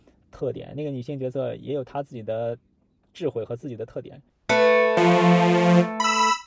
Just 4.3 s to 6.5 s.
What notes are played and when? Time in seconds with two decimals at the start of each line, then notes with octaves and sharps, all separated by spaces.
4.49 A3 B4
4.97 F3
6.00 B5 E6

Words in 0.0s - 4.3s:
特点。那个女性角色也有她自己的智慧和自己的特点。